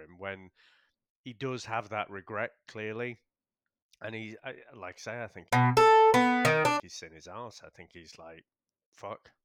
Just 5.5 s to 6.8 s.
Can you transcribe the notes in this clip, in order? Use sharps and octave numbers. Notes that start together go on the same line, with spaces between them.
B2
A4
B3
D#3
D4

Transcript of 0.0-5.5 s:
him when he does have that regret clearly. And he, I, like I say, I think